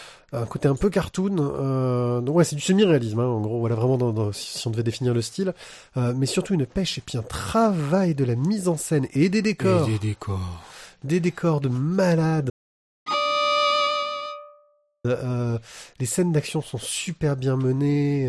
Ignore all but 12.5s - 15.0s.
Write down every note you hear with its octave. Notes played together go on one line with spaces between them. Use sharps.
D5 D#6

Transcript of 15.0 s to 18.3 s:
euh, les scènes d'action sont super bien menées.